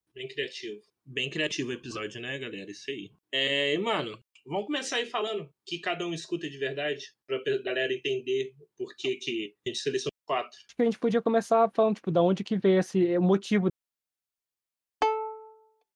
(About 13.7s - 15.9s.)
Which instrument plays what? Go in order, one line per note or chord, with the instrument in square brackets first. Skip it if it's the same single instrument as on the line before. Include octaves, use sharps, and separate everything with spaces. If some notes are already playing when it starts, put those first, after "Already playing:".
[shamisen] A4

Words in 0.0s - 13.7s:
Bem criativo. Bem criativo o episódio, né, galera? Isso aí. É, e, mano, vamos começar aí falando que cada um escuta de verdade, pra galera entender por que, que a gente selecionou quatro. Acho que a gente podia começar falando, tipo, da onde que veio esse o motivo